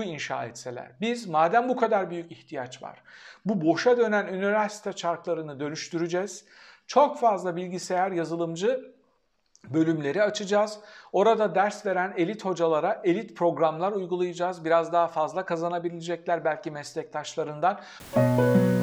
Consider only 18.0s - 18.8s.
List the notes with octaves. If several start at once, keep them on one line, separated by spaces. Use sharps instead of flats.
C#5
B2 D#5
B4
C#5
F#3